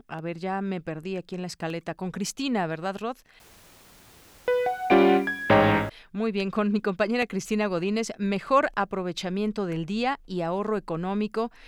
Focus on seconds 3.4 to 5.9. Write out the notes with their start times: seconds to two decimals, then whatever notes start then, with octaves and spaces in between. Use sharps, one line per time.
4.48 B4
4.66 F#5
4.90 G3 C#4 F4 G4 F#5 D7
5.27 G#6
5.49 A1 G#2 C#5 D#5 G5 A#5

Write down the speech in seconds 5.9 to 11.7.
Muy bien, con mi compañera Cristina Godínez. Mejor aprovechamiento del día y ahorro económico.